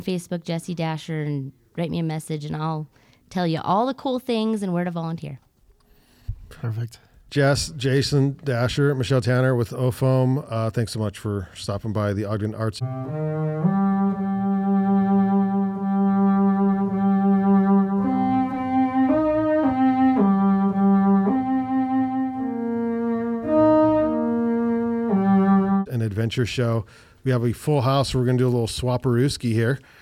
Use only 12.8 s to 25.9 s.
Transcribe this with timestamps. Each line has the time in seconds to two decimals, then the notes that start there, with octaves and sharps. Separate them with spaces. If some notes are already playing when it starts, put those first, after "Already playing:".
Already playing: C3
13.09 D#3
13.64 G3
14.18 G3
15.82 G3
16.91 G3
18.00 C4
18.55 C4
19.09 D#4
19.64 C4
20.19 G3
20.73 G3
21.28 C4
22.38 A#3
23.46 D#4
24.01 A#3
25.10 G3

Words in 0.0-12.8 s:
Facebook, Jesse Dasher, and write me a message, and I'll tell you all the cool things and where to volunteer. Perfect. Jess, Jason, Dasher, Michelle Tanner with OFOAM. Uh, thanks so much for stopping by the Ogden Arts